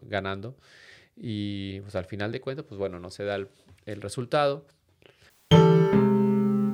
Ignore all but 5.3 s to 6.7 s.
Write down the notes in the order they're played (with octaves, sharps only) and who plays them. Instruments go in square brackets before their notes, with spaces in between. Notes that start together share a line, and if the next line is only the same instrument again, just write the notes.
[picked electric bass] D3 E3 [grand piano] G3 A4 G7
[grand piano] C3 [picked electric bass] G3 G#3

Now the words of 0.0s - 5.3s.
ganando. Y pues al final de cuentas, pues bueno, no se da el, el resultado.